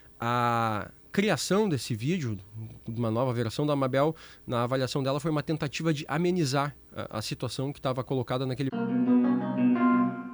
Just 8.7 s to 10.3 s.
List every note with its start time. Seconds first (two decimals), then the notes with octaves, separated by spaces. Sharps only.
8.72 C2 A#3
8.89 B2
9.07 B2 B3
9.24 C2 C#4
9.40 C2 D#4
9.58 B2
9.75 B2 F4
9.92 C2